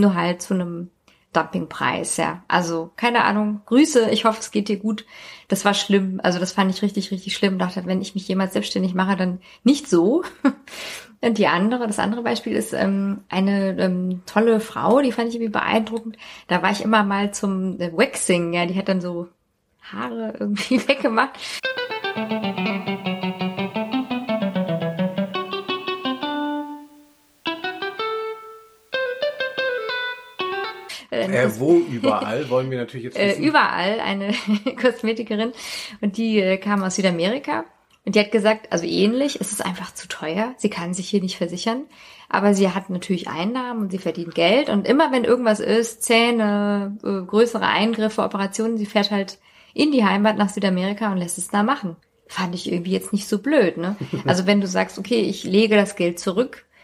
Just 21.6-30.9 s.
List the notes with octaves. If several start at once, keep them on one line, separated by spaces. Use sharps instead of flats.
C5
B4
A4
G4
A3
A3
G3
F#3
A3
G3
G3
F#3
F#3
F#3
G3
A3
C4
B3
A3
G3
F#3
E3
E3
F#3
G3
F#4
G4
F#4
F#4
C4
D4
E4
F#4
G4
A4
C5
B4
D5
C5
C5
B4
A4
B4
F#4
G4
A4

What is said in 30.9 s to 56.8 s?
Äh, äh, wo überall wollen wir natürlich jetzt äh, wissen. Überall eine Kosmetikerin und die äh, kam aus Südamerika und die hat gesagt, also ähnlich, es ist einfach zu teuer, sie kann sich hier nicht versichern, aber sie hat natürlich Einnahmen und sie verdient Geld und immer wenn irgendwas ist, Zähne, äh, größere Eingriffe, Operationen, sie fährt halt in die Heimat nach Südamerika und lässt es da machen. Fand ich irgendwie jetzt nicht so blöd, ne? Also wenn du sagst, okay, ich lege das Geld zurück,